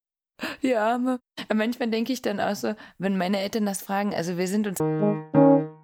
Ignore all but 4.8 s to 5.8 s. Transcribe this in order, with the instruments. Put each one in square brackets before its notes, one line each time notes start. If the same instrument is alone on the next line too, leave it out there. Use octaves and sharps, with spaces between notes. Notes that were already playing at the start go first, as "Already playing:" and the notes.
Already playing: [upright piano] D#3
[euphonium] G#3
[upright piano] D#3 [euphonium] C#4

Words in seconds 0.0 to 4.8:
Ja, manchmal denke ich dann auch so, wenn meine Eltern das fragen, also wir sind uns